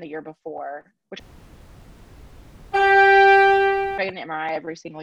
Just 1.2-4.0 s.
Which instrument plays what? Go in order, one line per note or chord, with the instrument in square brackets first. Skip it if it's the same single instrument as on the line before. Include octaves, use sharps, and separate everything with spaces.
[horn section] G4 [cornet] G5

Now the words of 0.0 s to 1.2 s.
the year before, which